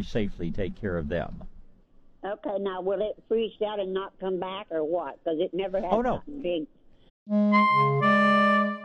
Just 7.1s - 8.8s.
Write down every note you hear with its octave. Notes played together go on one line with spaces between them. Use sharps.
G#3
C6
C#3
G#3 D5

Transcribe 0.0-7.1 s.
safely take care of them. Okay, now will it freeze out and not come back, or what? Because it never has oh, no. big